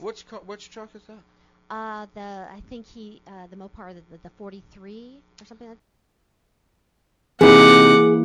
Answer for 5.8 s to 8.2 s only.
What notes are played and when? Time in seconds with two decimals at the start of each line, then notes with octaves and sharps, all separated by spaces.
7.41 C3 E3 A#3 D#4 E4 G#4 F#5 D6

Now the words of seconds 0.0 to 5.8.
Which car, which truck is that? Uh, the I think he uh, the Mopar the, the the 43 or something like